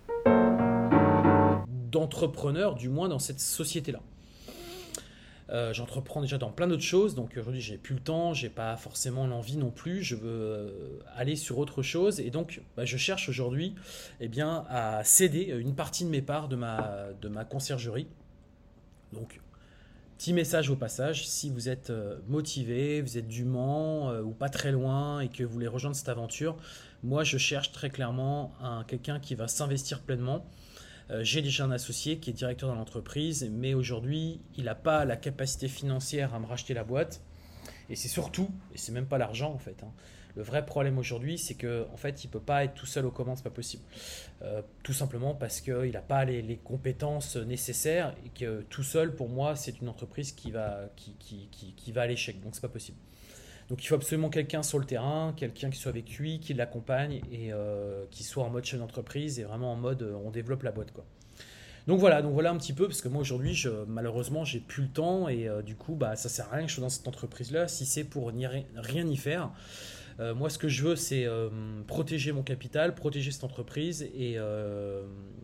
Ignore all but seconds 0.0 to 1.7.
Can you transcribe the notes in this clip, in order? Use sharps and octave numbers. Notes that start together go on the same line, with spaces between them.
A#4
A#1 A#2 F#3 A#3 A4 C5
A#1 A#2 F#3 A#3
G2 D#3 F#3 A3
G2 D#3 F#3 A3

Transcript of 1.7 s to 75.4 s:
d'entrepreneur, du moins dans cette société-là. Euh, j'entreprends déjà dans plein d'autres choses, donc aujourd'hui j'ai plus le temps, j'ai pas forcément l'envie non plus, je veux euh, aller sur autre chose et donc bah, je cherche aujourd'hui eh bien, à céder une partie de mes parts de ma, de ma conciergerie. Donc Petit message au passage, si vous êtes euh, motivé, vous êtes du Mans ou pas très loin et que vous voulez rejoindre cette aventure, moi je cherche très clairement un, quelqu'un qui va s'investir pleinement euh, j'ai déjà un associé qui est directeur dans l'entreprise, mais aujourd'hui, il n'a pas la capacité financière à me racheter la boîte. Et c'est surtout, et c'est même pas l'argent en fait. Hein. Le vrai problème aujourd'hui, c'est que en fait, il peut pas être tout seul aux commandes, c'est pas possible. Euh, tout simplement parce qu'il n'a pas les, compétences nécessaires et que tout seul, pour moi, c'est une entreprise qui va, qui, qui, qui, qui va à l'échec. Donc c'est pas possible. Donc il faut absolument quelqu'un sur le terrain, quelqu'un qui soit avec lui, qui l'accompagne et euh, qui soit en mode chef d'entreprise et vraiment en mode euh, on développe la boîte. Quoi. Donc voilà, donc voilà un petit peu, parce que moi aujourd'hui, je, malheureusement, j'ai plus le temps et euh, du coup, bah, ça sert à rien que je sois dans cette entreprise-là si c'est pour rien y faire. Moi, ce que je veux, c'est protéger mon capital, protéger cette entreprise et